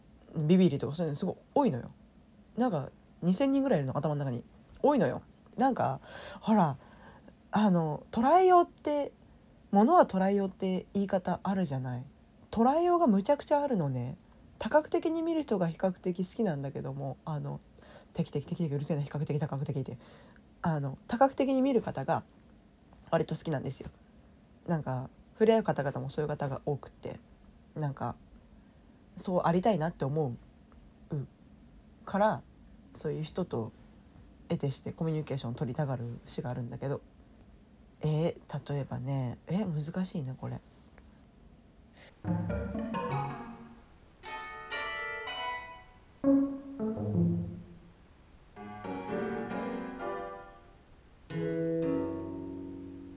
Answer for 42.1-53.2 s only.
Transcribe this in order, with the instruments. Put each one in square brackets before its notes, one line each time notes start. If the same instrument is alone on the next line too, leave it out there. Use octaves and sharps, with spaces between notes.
[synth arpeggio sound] G#2 F3
D2 G3 A#4
A3 D5
F#3 B4 A#5 C6 G#6
C#3 F#4 F#5 G#5 D#6
A#3
[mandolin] F#4 A4 D#5
A4 A#4 D5 E5
B4 E5 F#5 B5
[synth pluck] C#4
A3
G#2
F2
[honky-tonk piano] G#2
F#3 C#4 A#4
A2 D3 F#3 G3 A3 A#3
A#2
F#3 G#3 A#3 C4 B4 D5
F4 G4 B4 D5
[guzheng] E3
F#2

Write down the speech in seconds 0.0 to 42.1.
ビビりとかそういうのすごい多いのよ。なんか 2,000人ぐらいいるの頭の中に。多いのよ。なんかほらあの捉えようってものは捉えようって言い方あるじゃない？捉えようがむちゃくちゃあるのね。多角的に見る人が比較的好きなんだけどもあの適的適的うるせえな比較的多角的って。あの多角的に見る方が割と好きなんですよ。なんか触れ合う方々もそういう方が多くって。なんかそうありたいなって思うからそういう人と得てしてコミュニケーションを取りたがる詩があるんだけど。えー、例えばねえ難しいねこれ。